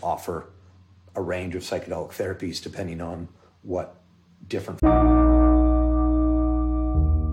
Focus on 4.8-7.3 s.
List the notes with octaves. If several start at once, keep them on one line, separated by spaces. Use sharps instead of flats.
A#1 D#4 D#5 F#5 D6
D#2